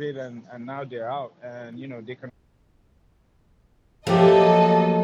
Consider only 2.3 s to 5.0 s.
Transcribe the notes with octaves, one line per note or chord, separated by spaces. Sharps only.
F3 F#3 A3 A#3 G4 A4 D#5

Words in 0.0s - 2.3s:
it, and and now they're out. And you know, they can